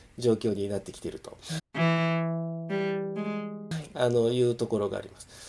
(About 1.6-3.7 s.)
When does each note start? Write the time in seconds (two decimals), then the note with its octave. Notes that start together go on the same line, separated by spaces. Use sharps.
1.76 E3
2.70 G3
3.16 G#3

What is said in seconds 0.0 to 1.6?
状況になってきてると、